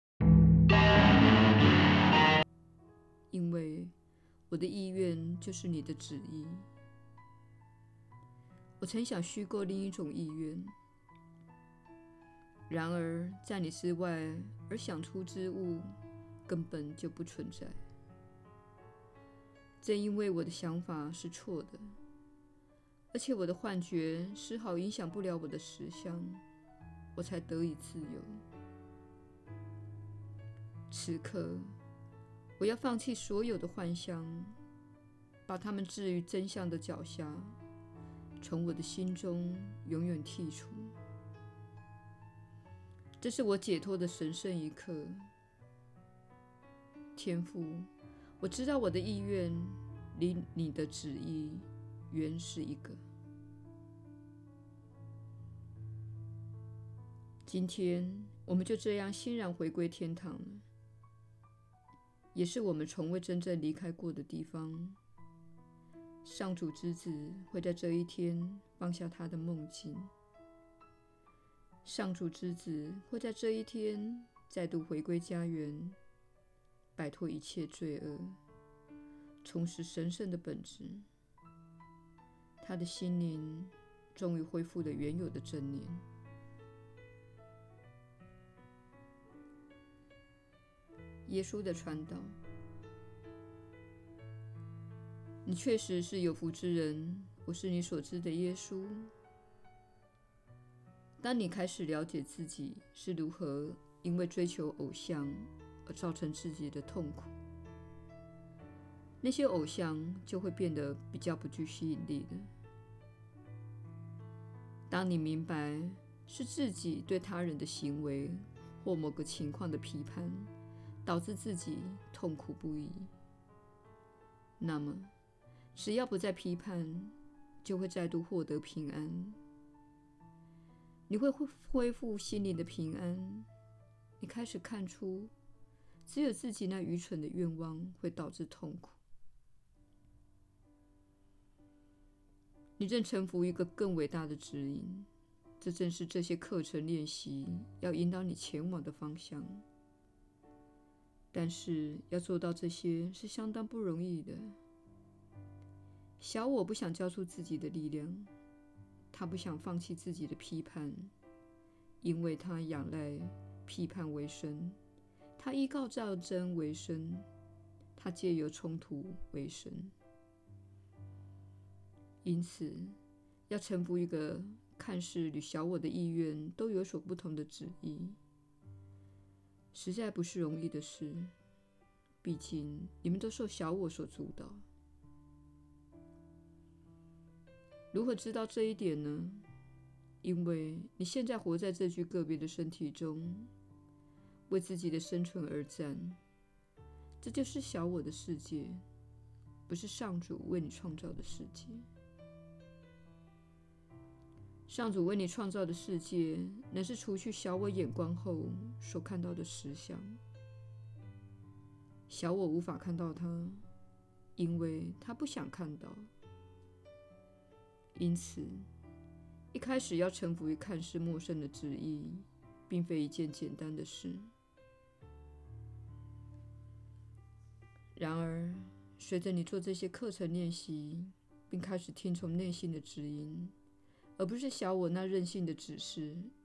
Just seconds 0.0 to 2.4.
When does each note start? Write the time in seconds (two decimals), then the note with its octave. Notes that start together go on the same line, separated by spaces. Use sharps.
0.21 G#1 C#2 E3
0.71 G4 D#5
0.95 D3 G3 C#4
1.17 G#2 A3
1.60 F#2 D3 F#3
2.13 A#4 D#5 A#5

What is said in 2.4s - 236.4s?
因为我的意愿就是你的旨意。我曾想虚构另一种意愿，然而在你之外而想出之物根本就不存在。正因为我的想法是错的，而且我的幻觉丝毫影响不了我的实相，我才得以自由。此刻，我要放弃所有的幻象，把它们置于真相的脚下，从我的心中永远剔除。这是我解脱的神圣一刻。天父。我知道我的意愿离你的旨意原是一个。今天我们就这样欣然回归天堂了，也是我们从未真正离开过的地方。上主之子会在这一天放下他的梦境，上主之子会在这一天再度回归家园。摆脱一切罪恶，重拾神圣的本质。他的心灵终于恢复了原有的正念。耶稣的传导，你确实是有福之人。我是你所知的耶稣。当你开始了解自己是如何因为追求偶像，而造成自己的痛苦，那些偶像就会变得比较不具吸引力的。当你明白是自己对他人的行为或某个情况的批判，导致自己痛苦不已，那么只要不再批判，就会再度获得平安。你会恢复心灵的平安。你开始看出。只有自己那愚蠢的愿望会导致痛苦。你正臣服一个更伟大的指引，这正是这些课程练习要引导你前往的方向。但是要做到这些是相当不容易的。小我不想交出自己的力量，他不想放弃自己的批判，因为他仰赖批判为生。他依靠战争为生，他借由冲突为生，因此要臣服一个看似与小我的意愿都有所不同的旨意，实在不是容易的事。毕竟你们都受小我所主导。如何知道这一点呢？因为你现在活在这具个别的身体中。为自己的生存而战，这就是小我的世界，不是上主为你创造的世界。上主为你创造的世界，乃是除去小我眼光后所看到的实相。小我无法看到它，因为它不想看到。因此，一开始要臣服于看似陌生的旨意，并非一件简单的事。然而，随着你做这些课程练习，并开始听从内心的指引，而不是小我那任性的指示